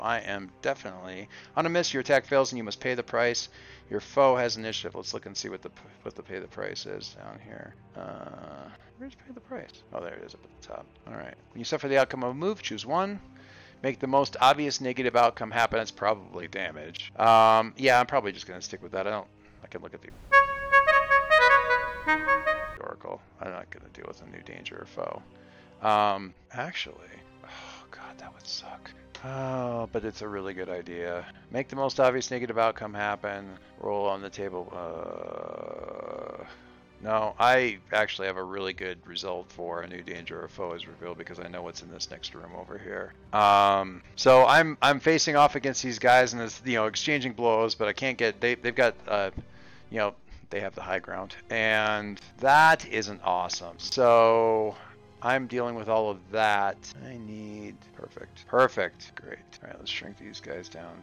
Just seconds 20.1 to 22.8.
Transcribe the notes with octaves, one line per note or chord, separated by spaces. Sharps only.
C#5
C#5
D#5
C#5
C#5
D#5
B4
C#5
B4
D#4
C#5
D#5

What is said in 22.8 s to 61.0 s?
oracle. I'm not gonna deal with a new danger or foe. Um, actually, oh god, that would suck. Oh, but it's a really good idea. Make the most obvious negative outcome happen. Roll on the table. Uh, no, I actually have a really good result for a new danger or foe is revealed because I know what's in this next room over here. Um, so I'm I'm facing off against these guys and it's you know exchanging blows, but I can't get they they've got uh, you know they have the high ground and that isn't awesome. So I'm dealing with all of that. I need perfect. Perfect. Great. All right, let's shrink these guys down.